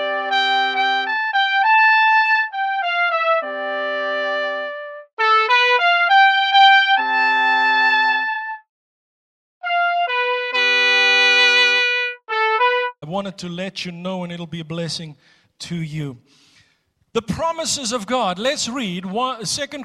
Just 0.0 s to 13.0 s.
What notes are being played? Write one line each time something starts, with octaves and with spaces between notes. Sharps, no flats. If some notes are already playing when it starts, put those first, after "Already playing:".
Already playing: C4 G4 D5
G5
G5
A5
G5
A5
G5
F5
E5
C4 G4 D5
A4
B4
F5
G5
G5
C4 G4 A5
F5
B4
C4 G4 B4
A4
B4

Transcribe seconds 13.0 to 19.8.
I wanted to let you know, and it'll be a blessing to you. The promises of God. Let's read 2